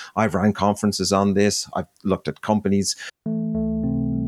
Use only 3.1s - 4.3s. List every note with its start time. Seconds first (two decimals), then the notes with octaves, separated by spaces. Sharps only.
3.26 E3 A3
3.54 C#2 A3
3.84 C3 C4
4.12 G3